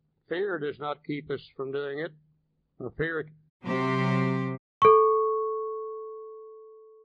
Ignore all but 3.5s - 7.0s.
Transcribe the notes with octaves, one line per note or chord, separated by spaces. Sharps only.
C3 F#3 G4 C5
A4 C#6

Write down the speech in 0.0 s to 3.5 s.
fear does not keep us from doing it, or fear